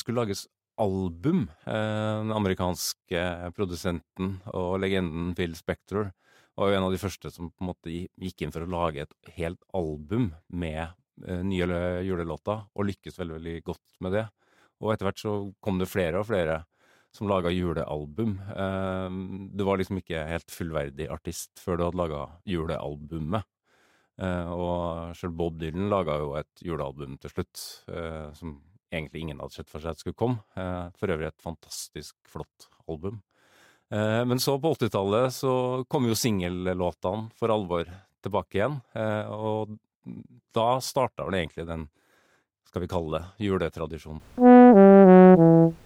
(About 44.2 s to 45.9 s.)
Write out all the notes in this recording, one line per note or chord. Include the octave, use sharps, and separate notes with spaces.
B3
G3
F#3
E3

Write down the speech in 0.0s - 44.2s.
skulle lages album. Den amerikanske produsenten og legenden Phil Spector var jo en av de første som på en måte gikk inn for å lage et helt album med nye julelåter, og lykkes veldig, veldig godt med det. Og etter hvert så kom det flere og flere som laga julealbum. Ehm, du var liksom ikke helt fullverdig artist før du hadde laga julealbumet. Og sjøl Bob Dylan laga jo et julealbum til slutt, eh, som egentlig ingen hadde sett for seg at skulle komme. Eh, for øvrig et fantastisk flott album. Ehm, men så, på 80-tallet, så kom jo singellåtene for alvor tilbake igjen. Eh, og da starta vel egentlig den skal vi kalle det, juletradisjonen